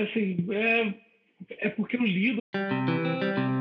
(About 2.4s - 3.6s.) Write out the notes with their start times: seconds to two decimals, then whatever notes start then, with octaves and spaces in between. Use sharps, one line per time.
2.54 G3
2.71 C3
2.88 E3
3.05 C4
3.22 G3
3.37 C3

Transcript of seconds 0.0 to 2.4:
assim, é, é porque eu lido